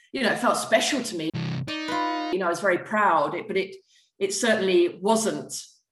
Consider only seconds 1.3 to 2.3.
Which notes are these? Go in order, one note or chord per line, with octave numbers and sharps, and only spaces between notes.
C2 E3
D#4 D5
F4 B4